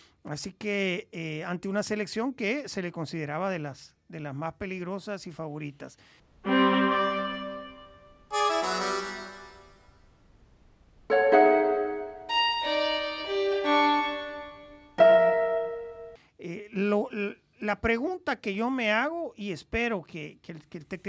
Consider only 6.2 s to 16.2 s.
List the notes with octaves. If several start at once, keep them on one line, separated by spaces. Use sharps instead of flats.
G3 C4
D5
G#4 D5
E4 E5
F#3 B3
G3
A4 C#5 F#5
D#4 G#4 E5 F#5
A#5
D#4 D5
G4
D4 C#6
A#4 E5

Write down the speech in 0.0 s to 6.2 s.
Así que eh, ante una selección que se le consideraba de las, de las más peligrosas y favoritas.